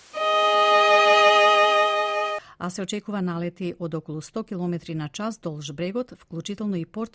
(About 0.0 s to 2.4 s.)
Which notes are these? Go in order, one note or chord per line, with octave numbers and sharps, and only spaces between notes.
G#4 D#5